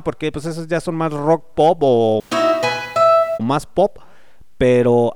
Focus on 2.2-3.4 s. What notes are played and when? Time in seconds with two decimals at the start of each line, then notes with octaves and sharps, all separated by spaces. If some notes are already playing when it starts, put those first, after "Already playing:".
2.31 D#4 E4 F#4
2.63 B4 G#5
2.96 E5